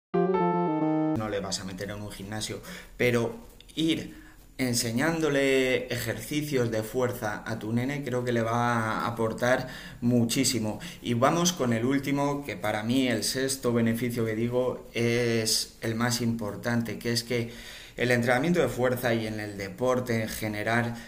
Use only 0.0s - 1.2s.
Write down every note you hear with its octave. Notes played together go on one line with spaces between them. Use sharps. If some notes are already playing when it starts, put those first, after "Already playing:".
F3 G4
F#3
A4
F3
F3
D#3
D#3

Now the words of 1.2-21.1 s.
no le vas a meter en un gimnasio, pero ir enseñándole ejercicios de fuerza a tu nene creo que le va a aportar muchísimo. Y vamos con el último, que para mí el sexto beneficio que digo es el más importante, que es que el entrenamiento de fuerza y en el deporte en general